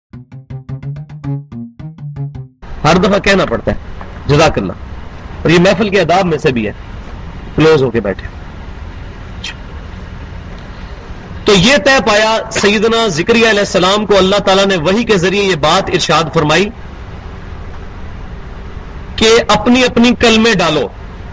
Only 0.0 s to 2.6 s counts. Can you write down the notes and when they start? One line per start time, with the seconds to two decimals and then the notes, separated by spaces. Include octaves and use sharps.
0.13 B2
0.32 C3
0.50 C3
0.69 C3
0.83 C#3
0.96 D#3
1.09 D#3
1.24 C#3
1.52 A#2
1.79 D#3
1.98 D3
2.16 C#3
2.35 C3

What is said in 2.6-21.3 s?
ہر دفعہ کہنا پڑتا ہے، جزاک اللہ۔ اور یہ محفل کے اداب میں سے بھی ہے، کلوز ہو کے بیٹھے۔ تو یہ طے پایا سیدنا ذکری علیہ السلام کو اللہ تعالیٰ نے وہی کے ذریعے یہ بات ارشاد فرمائی کہ اپنی اپنی کلمے ڈالو